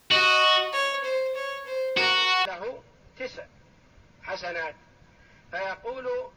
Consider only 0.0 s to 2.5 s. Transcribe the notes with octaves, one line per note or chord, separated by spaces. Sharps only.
F#4 D#5
C#5
C5
C#5
C5
F#4 A#4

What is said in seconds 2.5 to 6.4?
له تسع حسنات. فيقول